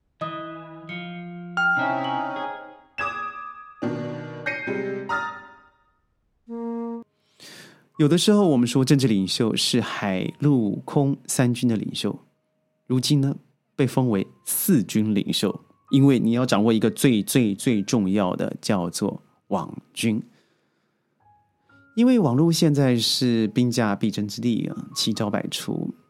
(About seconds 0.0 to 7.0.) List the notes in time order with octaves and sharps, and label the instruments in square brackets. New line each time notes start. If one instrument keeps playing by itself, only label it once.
[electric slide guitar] E3 [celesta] D#5 D#6
[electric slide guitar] F3 [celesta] C#7
[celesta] G5 [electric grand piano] F6
[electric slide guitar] C3 E4 [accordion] C4 C#4 D#4
[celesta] F#7
[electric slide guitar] G#4
[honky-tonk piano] D6 D#6 G#6 E7
B2 D#3 D4
G6 A#6 C7 C#7 D#7
C3 G3 G#3
A#5 D#6 F6 A6
[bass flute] A#3